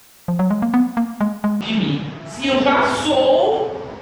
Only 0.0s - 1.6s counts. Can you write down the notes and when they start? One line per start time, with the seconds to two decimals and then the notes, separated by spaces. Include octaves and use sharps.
0.28 F3
0.39 F#3
0.51 G#3
0.62 A#3
0.74 B3
0.97 A#3
1.21 G#3
1.44 G#3